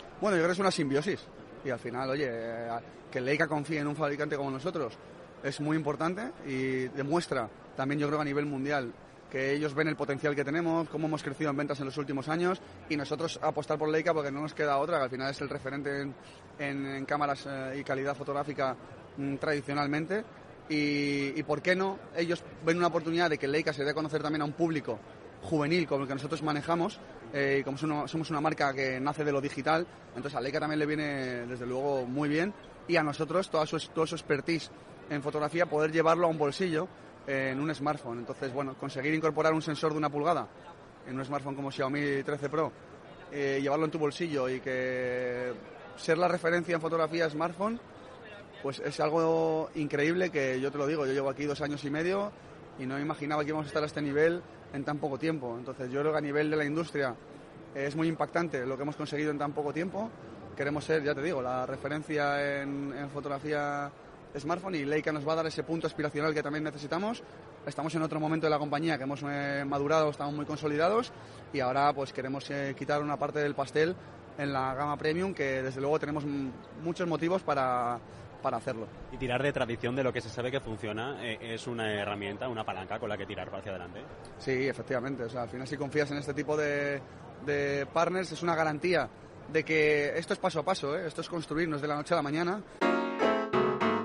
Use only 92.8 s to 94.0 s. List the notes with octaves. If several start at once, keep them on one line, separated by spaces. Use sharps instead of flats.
F#3 A#3 C#4 D#4 F4
A3 C4 E4 G#4 A4
C#2 B2 F#3 G#3 A3
G#2 F#3 A3 A#3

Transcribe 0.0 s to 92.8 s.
Bueno, yo creo que es una simbiosis y al final, oye, que Leica confíe en un fabricante como nosotros es muy importante y demuestra también yo creo a nivel mundial que ellos ven el potencial que tenemos, cómo hemos crecido en ventas en los últimos años y nosotros apostar por Leica porque no nos queda otra, que al final es el referente en, cámaras eh, y calidad fotográfica mm, tradicionalmente. Y, por qué no, ellos ven una oportunidad de que Leica se dé a conocer también a un público juvenil como el que nosotros manejamos eh, y como somos somos una marca que nace de lo digital, entonces a Leica también le viene desde luego muy bien y a nosotros toda su, todo su expertise en fotografía poder llevarlo a un bolsillo en un smartphone. Entonces, bueno, conseguir incorporar un sensor de una pulgada en un smartphone como Xiaomi 13 Pro, eh, llevarlo en tu bolsillo y que ser la referencia en fotografía smartphone, pues es algo increíble que yo te lo digo, yo llevo aquí dos años y medio y no imaginaba que íbamos a estar a este nivel en tan poco tiempo. Entonces yo creo que a nivel de la industria es muy impactante lo que hemos conseguido en tan poco tiempo. Queremos ser, ya te digo, la referencia en, en fotografía smartphone y Leica nos va a dar ese punto aspiracional que también necesitamos. Estamos en otro momento de la compañía que hemos eh, madurado, estamos muy consolidados y ahora pues queremos eh, quitar una parte del pastel en la gama premium que desde luego tenemos muchos motivos para, para hacerlo. Y tirar de tradición de lo que se sabe que funciona eh, es una herramienta, una palanca con la que tirar hacia adelante. Sí, efectivamente. O sea, al final si confías en este tipo de, de partners es una garantía de que esto es paso a paso, ¿eh? esto es construir, no es de la noche a la mañana,